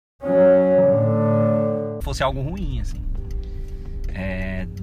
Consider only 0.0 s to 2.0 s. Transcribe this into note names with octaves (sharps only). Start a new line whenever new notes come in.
F#3 C#4
A2 D3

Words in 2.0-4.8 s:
fosse algo ruim, assim. É,